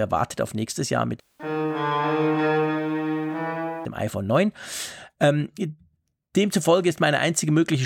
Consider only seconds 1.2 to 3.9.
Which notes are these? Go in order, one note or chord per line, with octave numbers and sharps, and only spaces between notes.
D#3
D3
D#3
D#3
D#3
E3